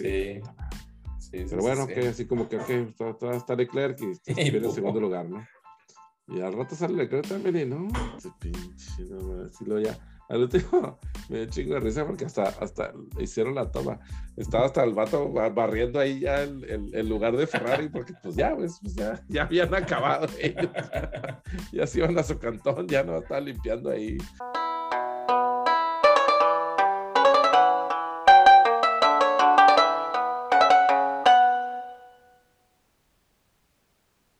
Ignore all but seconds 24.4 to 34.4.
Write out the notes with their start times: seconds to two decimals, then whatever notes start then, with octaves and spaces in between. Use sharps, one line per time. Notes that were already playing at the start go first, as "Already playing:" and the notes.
Already playing: B3
24.54 E4
24.92 B2
25.29 B3
25.66 E4
26.03 E3 D5
26.16 C#5
26.28 D5
26.40 E3
26.78 G3
27.15 C#4 B4
27.25 C#5
27.34 D5
27.44 E5
27.53 E3 F#5
27.90 E3
28.27 F#3 G5
28.46 G5
28.65 A#3
28.83 E5
29.02 D3 E5
29.21 C#5
29.39 D3 F#4
29.58 G4
29.68 D5
29.77 E3 E5
30.14 B3
30.52 C#3 F#5
30.61 E5
30.70 F#5
30.89 C#3
31.26 B3 F#5